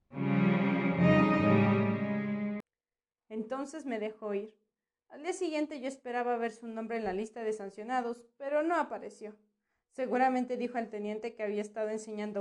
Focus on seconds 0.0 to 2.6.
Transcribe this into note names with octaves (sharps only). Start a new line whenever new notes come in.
C#3 F3 G3
F2 C#3 F3 G3 D#4 D#5
A2 C#3 G3 G#3
G#3